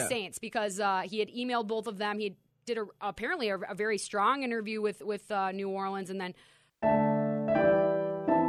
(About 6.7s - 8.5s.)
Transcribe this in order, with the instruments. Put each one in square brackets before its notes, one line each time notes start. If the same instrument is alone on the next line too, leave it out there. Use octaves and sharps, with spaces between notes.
[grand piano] D3 A3 D4 E5 A5
E5
E3 G3 E4 D5 G5
E3 C4 E4 E5 A5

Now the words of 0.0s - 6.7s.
The Saints, because uh, he had emailed both of them. He did a, apparently a, a very strong interview with with uh, New Orleans, and then